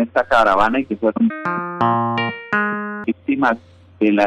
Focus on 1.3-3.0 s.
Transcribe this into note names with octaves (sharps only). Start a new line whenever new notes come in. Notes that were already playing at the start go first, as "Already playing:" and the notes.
Already playing: D#4
F3
A#2
A#4
G#3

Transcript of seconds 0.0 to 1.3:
esta caravana y que fueron